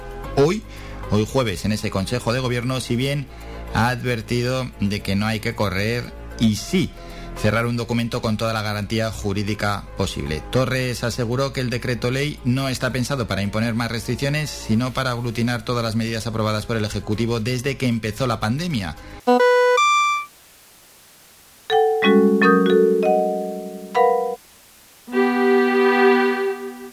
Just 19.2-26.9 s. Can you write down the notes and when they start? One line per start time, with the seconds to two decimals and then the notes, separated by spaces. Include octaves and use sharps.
19.28 B3
19.39 B4
19.77 D6
21.70 A4 F#5 G5
22.02 G3 G#3 C#4 F#4 A4
22.42 F#3 C#4 A#4 D#6 G6
22.66 F#4 A4
23.03 D#5 F#5
23.95 A#4 B4 F5 F#5 B5
25.13 B3 G4